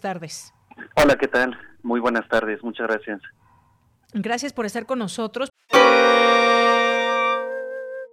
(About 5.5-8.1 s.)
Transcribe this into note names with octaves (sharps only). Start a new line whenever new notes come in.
A#3 C#4 G4 B4 C5 A#5 D6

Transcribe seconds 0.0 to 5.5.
tardes. Hola, ¿qué tal? Muy buenas tardes, muchas gracias. Gracias por estar con nosotros.